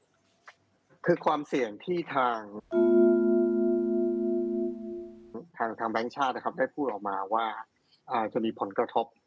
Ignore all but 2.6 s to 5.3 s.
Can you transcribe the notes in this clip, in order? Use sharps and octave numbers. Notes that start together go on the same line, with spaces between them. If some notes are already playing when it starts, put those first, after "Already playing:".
A3 B3 F4 E5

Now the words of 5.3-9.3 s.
ทางทางแบงก์ชาตินะครับ ได้พูดออกมาว่าจะมีผลกระทบ